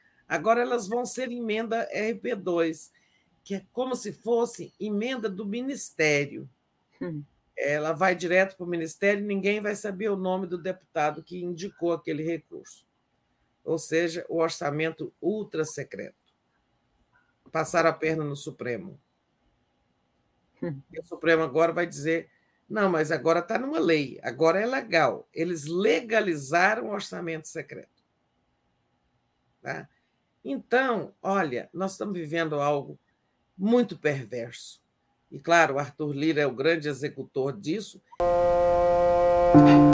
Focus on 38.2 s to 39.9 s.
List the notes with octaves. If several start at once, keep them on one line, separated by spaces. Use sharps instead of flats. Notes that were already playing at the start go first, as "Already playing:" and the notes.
Already playing: F3
D3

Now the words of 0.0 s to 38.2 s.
Agora elas vão ser emenda RP2, que é como se fosse emenda do Ministério. Hum. Ela vai direto para o Ministério e ninguém vai saber o nome do deputado que indicou aquele recurso. Ou seja, o orçamento ultra secreto. Passar a perna no Supremo. E o Supremo agora vai dizer: não, mas agora está numa lei, agora é legal. Eles legalizaram o orçamento secreto. Tá? Então, olha, nós estamos vivendo algo muito perverso. E, claro, o Arthur Lira é o grande executor disso,